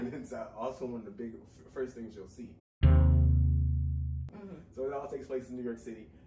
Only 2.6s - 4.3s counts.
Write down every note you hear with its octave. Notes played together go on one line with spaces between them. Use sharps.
D#2 C3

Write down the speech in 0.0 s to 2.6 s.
mean, it's uh, also one of the big f- first things you'll see.